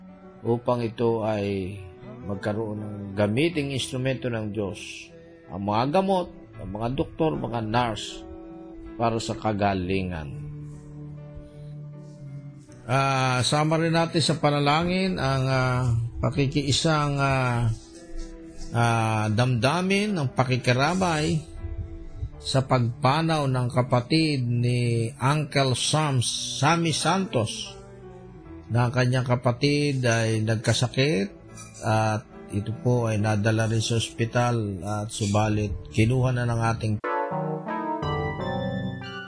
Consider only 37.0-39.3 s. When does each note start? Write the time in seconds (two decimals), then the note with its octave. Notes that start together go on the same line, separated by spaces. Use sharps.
37.04 D4 F4 A4 B4 C#5
37.31 D#3 F#3
37.66 A3 D#4 E4
38.02 G1 E2 D3 G4 B5
38.38 G1 B2 F#3 C4 A6
39.01 G4 F6 F#6